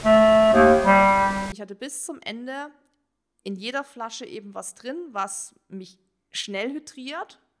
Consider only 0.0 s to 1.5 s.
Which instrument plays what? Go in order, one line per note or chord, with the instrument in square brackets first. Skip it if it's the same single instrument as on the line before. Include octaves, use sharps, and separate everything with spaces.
[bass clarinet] A3
D#2
G3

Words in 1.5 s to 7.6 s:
Ich hatte bis zum Ende in jeder Flasche eben was drin, was mich schnell hydriert,